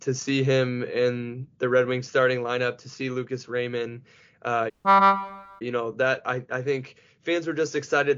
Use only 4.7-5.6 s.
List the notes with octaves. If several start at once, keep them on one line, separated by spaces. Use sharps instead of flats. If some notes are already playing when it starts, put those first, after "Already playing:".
G3
G3